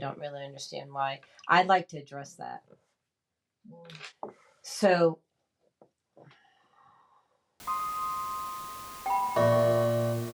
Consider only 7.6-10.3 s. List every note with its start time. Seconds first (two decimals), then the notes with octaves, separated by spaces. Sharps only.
7.67 C6 D#6
9.06 G5 B5
9.36 A#2 E5 C#6 A#6